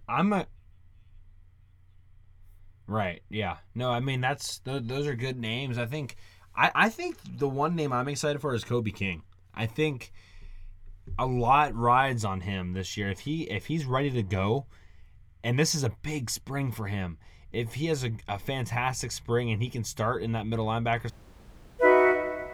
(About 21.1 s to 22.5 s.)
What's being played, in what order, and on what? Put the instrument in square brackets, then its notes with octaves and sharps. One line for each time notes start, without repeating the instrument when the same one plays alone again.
[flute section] D#4 F#4 B4 E5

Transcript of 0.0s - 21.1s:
I'm a. Right. Yeah. No. I mean, that's those are good names. I think. I, I think the one name I'm excited for is Kobe King. I think a lot rides on him this year. If he if he's ready to go, and this is a big spring for him if he has a, a fantastic spring and he can start in that middle linebacker